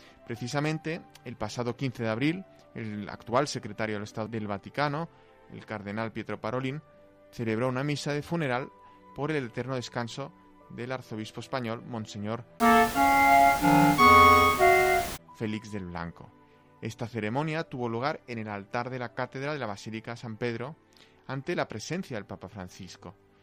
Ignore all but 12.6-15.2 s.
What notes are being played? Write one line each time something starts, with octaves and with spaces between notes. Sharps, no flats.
A#3 A4
C#4 F5
D#3 F3 F#3 D4 F5 G#5
F2 B3 G#4 C#6
F#4 D#5 F5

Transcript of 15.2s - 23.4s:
Félix del Blanco. Esta ceremonia tuvo lugar en el altar de la cátedra de la Basílica San Pedro, ante la presencia del Papa Francisco.